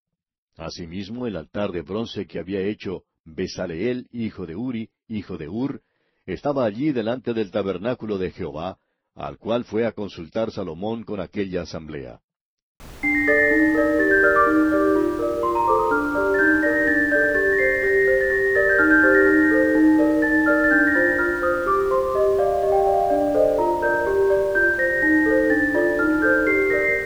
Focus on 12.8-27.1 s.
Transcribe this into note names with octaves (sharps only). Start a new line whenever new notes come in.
D4 C7
A#6
A4 D5 A6
A#6
D#4
A#4 D5
G4 A6
G6
A#4 D5 F6
D6
D#4
G4 D5
F4
A#4 D5
F4 C6
A#5
A4 C5 D6
D#6
D4 F6
G4 D5
A6
D#4 G6
A#4 D5 A#6
A#6
D4 A6
A4 D5 G6
G4 A6
A#6
C5 C7
G4 A#6
C5
A6
G4 A#6
A#4 D5 A6
G6
D#4 F6
G6
G4 C5 A6
A#6
D#4 A#6
A4 C5
D#4
A#4 D5
D#4 A6
A#4 D5 F6
A6
D4 G6
A#6
F4 C5 A6
F4 F6
C5 D#6
G4 D6
C5 C6
G4 D#5
D5 F5
G4 D#5
G5
F5
D5
F5
D4 D5
A4 C5 D#5
F4 A#5
A#4 D5 G6
G4
D5
F4 G6
C5 A#6
D#4 A#6
A4 C5
D4 A6
F4 A4 D5
D#4 F6
A4 C5 G6
G4 C7
A#4 D5 A#6
C7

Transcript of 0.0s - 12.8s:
Asimismo, el altar de bronce que había hecho Besaleel, hijo de Uri, hijo de Ur, estaba allí delante del tabernáculo de Jehová, al cual fue a consultar Salomón con aquella asamblea.